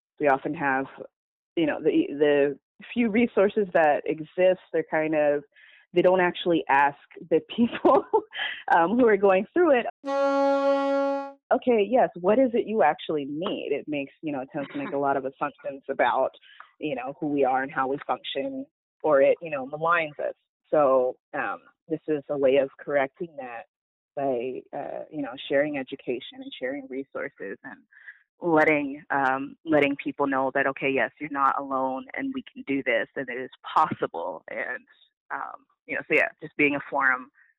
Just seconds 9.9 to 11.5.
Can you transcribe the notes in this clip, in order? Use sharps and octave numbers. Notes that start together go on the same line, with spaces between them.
C#4